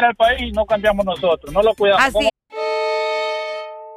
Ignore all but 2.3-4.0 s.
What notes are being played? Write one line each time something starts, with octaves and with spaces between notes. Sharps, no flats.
A4 D#5